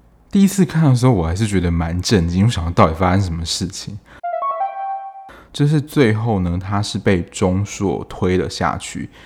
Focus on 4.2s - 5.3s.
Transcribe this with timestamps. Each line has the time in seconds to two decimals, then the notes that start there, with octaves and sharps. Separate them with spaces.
4.23 F5
4.33 E5
4.42 C#6
4.51 E5
4.60 G5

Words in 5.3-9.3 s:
就是最后呢，他是被钟硕推了下去。